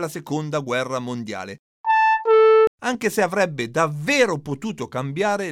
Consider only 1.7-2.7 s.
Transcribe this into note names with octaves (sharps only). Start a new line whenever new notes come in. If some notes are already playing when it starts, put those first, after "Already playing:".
A5
A4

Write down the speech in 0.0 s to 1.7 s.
la Seconda Guerra Mondiale,